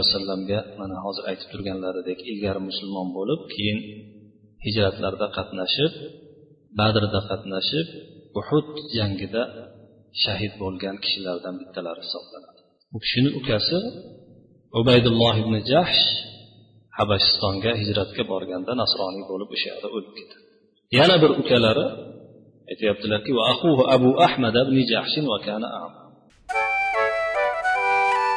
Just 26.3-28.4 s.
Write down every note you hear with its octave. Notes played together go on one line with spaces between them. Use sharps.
F#5
A4 C#5 G5
A4 C#5 E5
B4 D5 G5
F#5
E5
F#5
G4 B4 G5
B5
A5